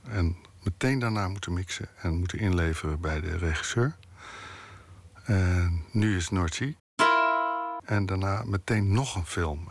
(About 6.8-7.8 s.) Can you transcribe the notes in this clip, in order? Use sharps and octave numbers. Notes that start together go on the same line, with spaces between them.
E4 F4 A#4 E5